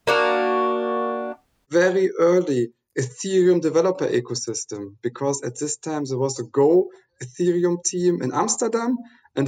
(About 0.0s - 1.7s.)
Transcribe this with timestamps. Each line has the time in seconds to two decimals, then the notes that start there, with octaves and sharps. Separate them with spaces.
0.07 A#3 D4 F#4